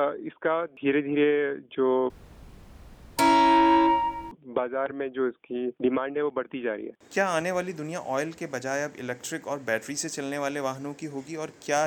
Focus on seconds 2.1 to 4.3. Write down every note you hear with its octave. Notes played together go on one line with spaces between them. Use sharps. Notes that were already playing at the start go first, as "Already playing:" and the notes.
C#4 E4 A#5